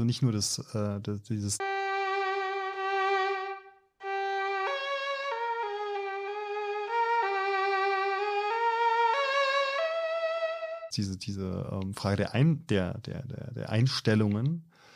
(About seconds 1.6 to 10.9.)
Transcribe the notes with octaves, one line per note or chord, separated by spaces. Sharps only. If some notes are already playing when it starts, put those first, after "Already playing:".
Already playing: G4
G4
G4
C#5
A#4
G#4
G4
G#4
A#4
G4
G#4
A#4
C#5
E5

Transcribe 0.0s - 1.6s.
nicht nur das, äh, das dieses,